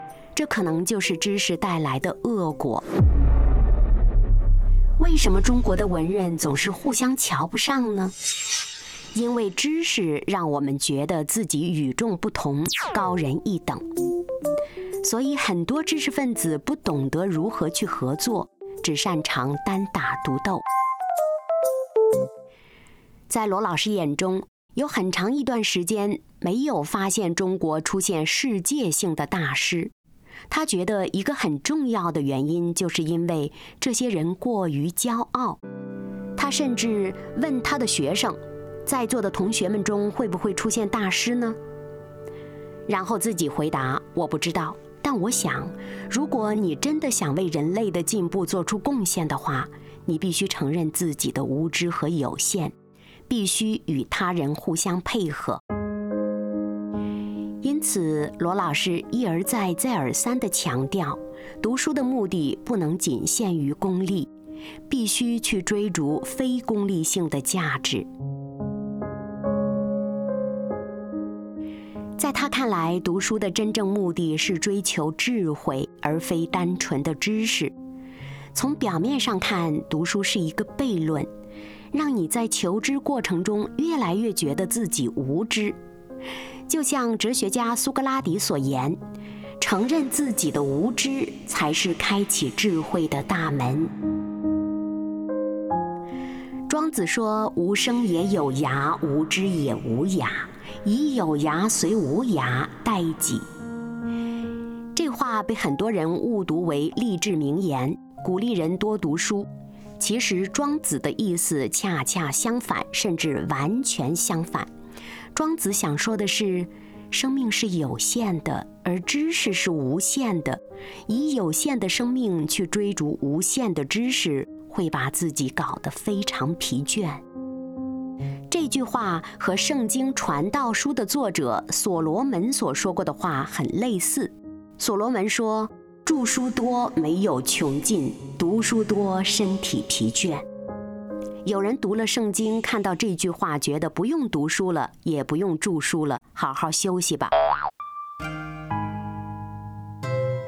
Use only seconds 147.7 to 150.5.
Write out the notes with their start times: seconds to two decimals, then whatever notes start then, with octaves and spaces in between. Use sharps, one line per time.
147.80 D6
148.20 A#1 D#3 F5 G5
148.71 G#2 G#5 B5
150.03 B2 C5 E5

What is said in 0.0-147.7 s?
这可能就是知识带来的恶果。为什么中国的文人总是互相瞧不上呢？因为知识让我们觉得自己与众不同、高人一等，所以很多知识分子不懂得如何去合作，只擅长单打独斗。在罗老师眼中，有很长一段时间没有发现中国出现世界性的大师。他觉得一个很重要的原因，就是因为这些人过于骄傲。他甚至问他的学生，在座的同学们中会不会出现大师呢？然后自己回答：“我不知道，但我想，如果你真的想为人类的进步做出贡献的话，你必须承认自己的无知和有限，必须与他人互相配合。”因此，罗老师一而再、再而三地强调，读书的目的不能仅限于功利，必须去追逐非功利性的价值。在他看来，读书的真正目的是追求智慧，而非单纯的知识。从表面上看，读书是一个悖论，让你在求知过程中越来越觉得自己无知。就像哲学家苏格拉底所言，承认自己的无知，才是开启智慧的大门。庄子说：“无声也有涯，无知也无涯，以有涯随无涯，殆己。”这话被很多人误读为励志名言，鼓励人多读书。其实庄子的意思恰恰相反，甚至完全相反。庄子想说的是，生命是有限的，而知识是无限的。以有限的生命去追逐无限的知识，会把自己搞得非常疲倦。这句话和《圣经传道书》的作者所罗门所说过的话很类似。所罗门说：“著书多没有穷尽，读书多身体疲倦。”有人读了圣经，看到这句话，觉得不用读书了，也不用著书了，好好休息吧。